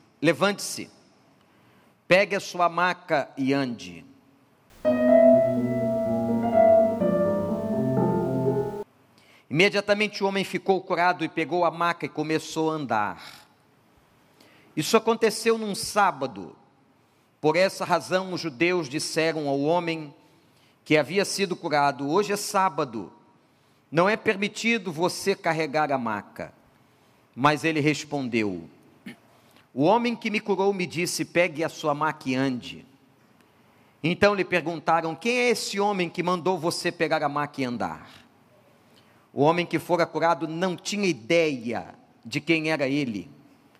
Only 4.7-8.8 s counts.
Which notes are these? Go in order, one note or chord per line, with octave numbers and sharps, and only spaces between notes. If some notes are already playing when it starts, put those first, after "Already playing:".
B3 D#5
B3 E5
B2
A#3
A#3
A#2
A#3
F5
G#2 E5
A#3
F3 D5
G#2
A3
C3
F3 A4
C3
G#3